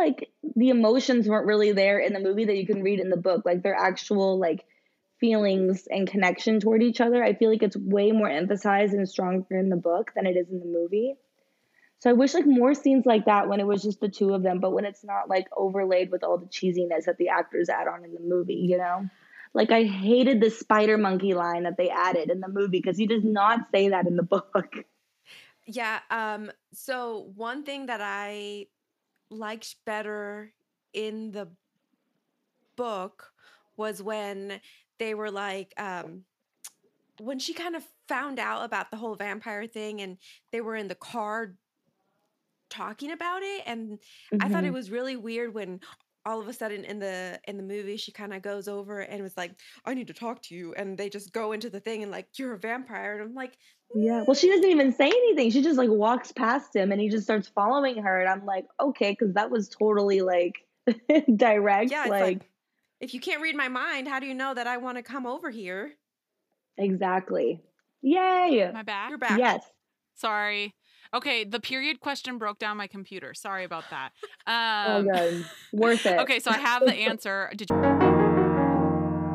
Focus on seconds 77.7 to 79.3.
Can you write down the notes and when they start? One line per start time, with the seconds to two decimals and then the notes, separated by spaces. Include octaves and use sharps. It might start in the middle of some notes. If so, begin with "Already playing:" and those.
Already playing: F#1 F#2 D#3 A#3
77.83 C#4
78.01 F2 D#3 A#3 F#4
78.19 G#4
78.37 F#4
78.57 C#4
78.74 F2 D#3 A#3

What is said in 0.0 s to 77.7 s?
like the emotions weren't really there in the movie that you can read in the book, like their actual like feelings and connection toward each other. I feel like it's way more emphasized and stronger in the book than it is in the movie. So I wish like more scenes like that when it was just the two of them, but when it's not like overlaid with all the cheesiness that the actors add on in the movie, you know? Like I hated the spider monkey line that they added in the movie because he does not say that in the book. Yeah. Um. So one thing that I liked better in the book was when they were like, um, when she kind of found out about the whole vampire thing, and they were in the car talking about it, and I thought it Mhm. was really weird when all of a sudden in the in the movie she kind of goes over and was like i need to talk to you and they just go into the thing and like you're a vampire and i'm like Yeah. Well, she doesn't even say anything. She just like walks past him and he just starts following her. And I'm like, okay, because that was totally like direct. yeah like, like if you can't read my mind how do you know that i want to come over here exactly. Yay. My back? you're back Yes. Sorry. Okay, the period question broke down my computer. Sorry about that. Oh, Um, good. Worth it. Okay, so I have the answer. Did